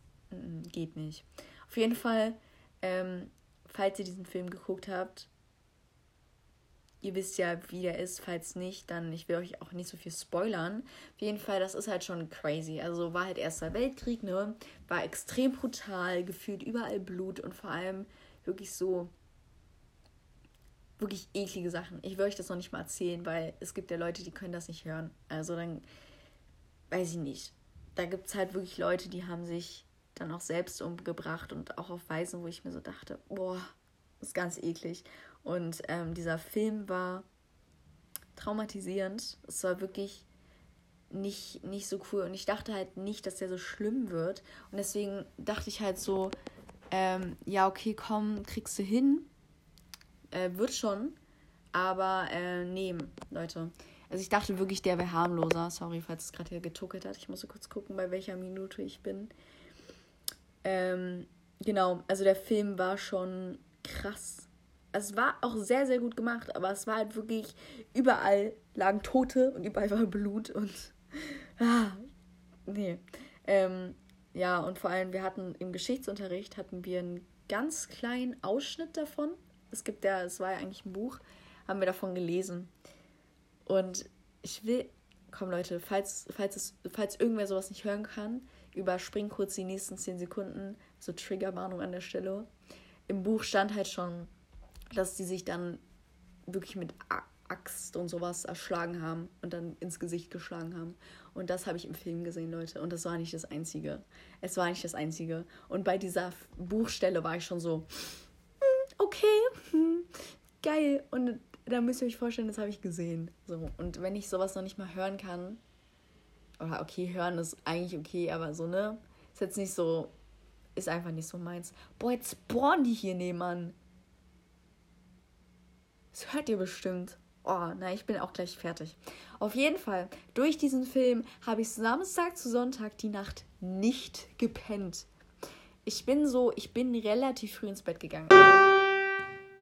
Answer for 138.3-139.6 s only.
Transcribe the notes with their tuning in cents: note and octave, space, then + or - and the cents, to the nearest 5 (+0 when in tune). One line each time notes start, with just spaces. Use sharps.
G4 -15